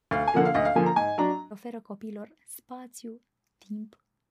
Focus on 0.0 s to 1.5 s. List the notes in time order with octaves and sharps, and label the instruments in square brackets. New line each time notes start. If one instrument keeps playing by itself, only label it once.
[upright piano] D2 F5
G#5
D3 F3 A#3 F#5
F5
D2 D#5
F5
D3 F3 A#3 G#5
A#5
G#2 G#5
F#3 D4 A#5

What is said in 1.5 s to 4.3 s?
oferă copiilor spațiu, timp